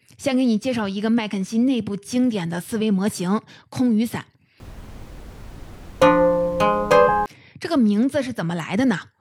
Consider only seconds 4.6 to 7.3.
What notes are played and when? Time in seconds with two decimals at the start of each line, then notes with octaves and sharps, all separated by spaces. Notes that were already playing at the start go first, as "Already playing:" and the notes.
6.02 F3 D4 C5
6.60 G#3
6.91 G#4 B4 C5 D5
7.09 G#5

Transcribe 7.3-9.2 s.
这个名字是怎么来的呢？